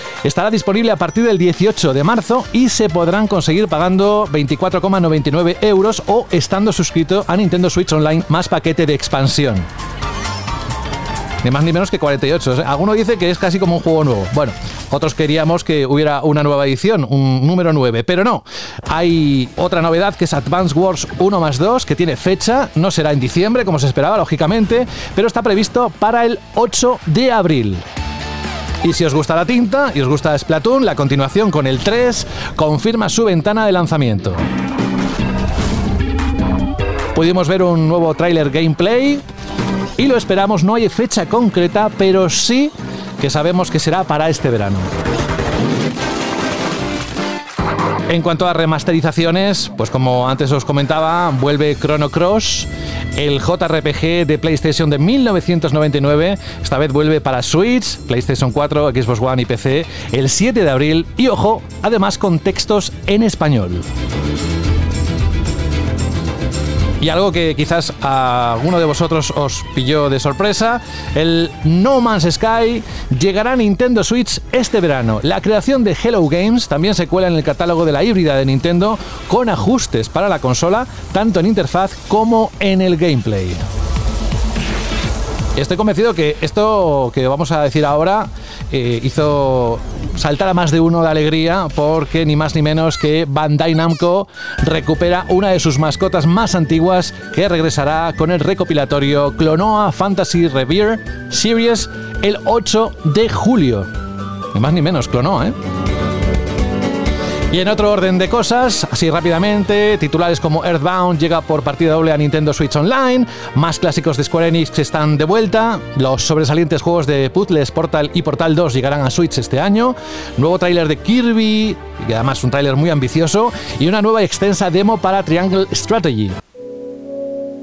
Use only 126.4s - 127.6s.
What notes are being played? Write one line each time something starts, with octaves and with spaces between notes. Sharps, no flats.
B2 G#3 C#4 B4
C#5